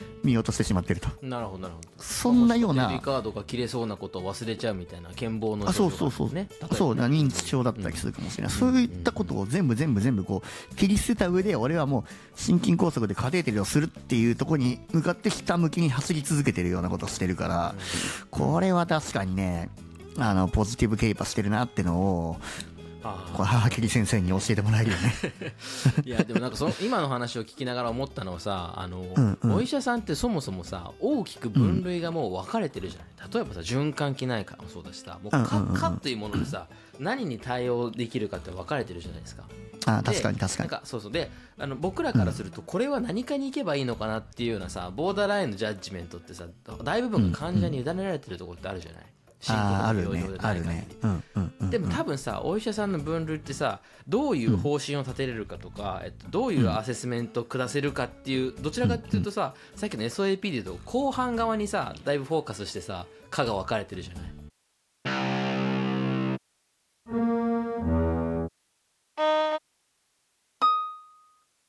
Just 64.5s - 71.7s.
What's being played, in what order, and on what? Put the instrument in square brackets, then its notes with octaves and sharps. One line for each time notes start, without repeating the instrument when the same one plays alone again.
[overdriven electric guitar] C2
[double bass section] A#3
E2
[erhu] D#4
[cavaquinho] D#6